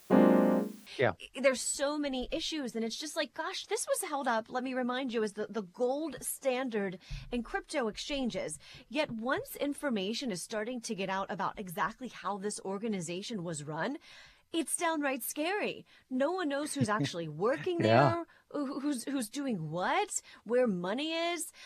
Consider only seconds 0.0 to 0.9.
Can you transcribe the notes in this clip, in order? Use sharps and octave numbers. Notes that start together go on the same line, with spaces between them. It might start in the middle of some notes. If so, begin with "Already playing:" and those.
F#3 G#3 A#3 C4 D4 F4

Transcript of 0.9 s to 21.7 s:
yeah. there's so many issues, and it's just like, gosh, this was held up. Let me remind you, as the the gold standard in crypto exchanges. Yet once information is starting to get out about exactly how this organization was run, it's downright scary. No one knows who's actually working yeah. there, who's who's doing what, where money is.